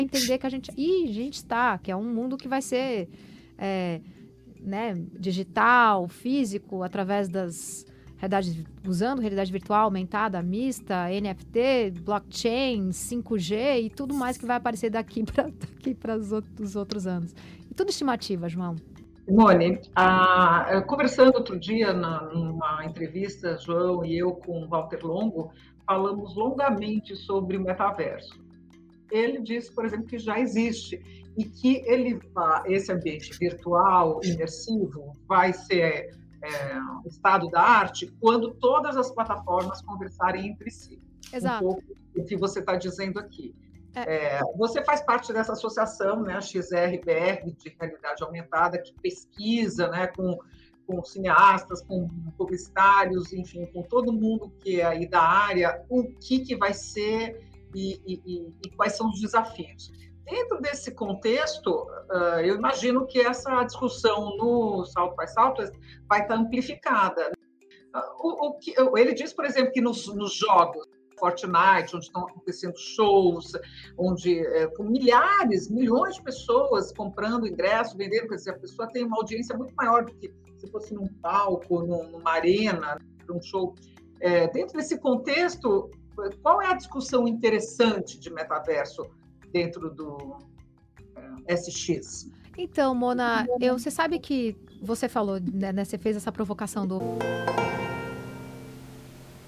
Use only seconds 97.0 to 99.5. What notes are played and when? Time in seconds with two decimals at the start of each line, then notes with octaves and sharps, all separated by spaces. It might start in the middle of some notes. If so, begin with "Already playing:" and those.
Already playing: A#2 F3 A#3 F4 A4
97.21 C5
97.47 C5
97.58 F1 F2 E3 G3 C4 A#4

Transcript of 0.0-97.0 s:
entender que a gente. Ih, a gente está, que é um mundo que vai ser é, né, digital, físico, através das realidade, usando realidade virtual aumentada, mista, NFT, blockchain, 5G e tudo mais que vai aparecer daqui para daqui para os outros anos. E tudo estimativa, João. Simone, a, conversando outro dia na, numa entrevista, João e eu com Walter Longo, falamos longamente sobre o metaverso. Ele disse, por exemplo, que já existe e que ele esse ambiente virtual imersivo vai ser é, estado da arte quando todas as plataformas conversarem entre si. Exato. Um pouco o que você está dizendo aqui. É. É, você faz parte dessa associação, né, XRBR, de realidade aumentada, que pesquisa né, com, com cineastas, com publicitários, enfim, com todo mundo que é aí da área, o que, que vai ser e, e, e quais são os desafios. Dentro desse contexto, uh, eu imagino que essa discussão no South by Southwest vai estar amplificada. Uh, o, o que, ele diz, por exemplo, que nos, nos jogos, Fortnite, onde estão acontecendo shows, onde é, com milhares, milhões de pessoas comprando ingresso, vendendo, quer dizer, a pessoa tem uma audiência muito maior do que se fosse num palco, num, numa arena, um show. É, dentro desse contexto, qual é a discussão interessante de metaverso dentro do é, SX? Então, Mona, eu, você sabe que você falou, né, né, você fez essa provocação do